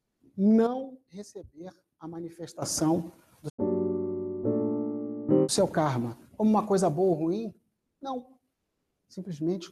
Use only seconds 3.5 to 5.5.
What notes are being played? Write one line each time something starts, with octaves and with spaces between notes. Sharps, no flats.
G2 F#3 A#3 D4
A#2 A3 D4
D#3 G3 C4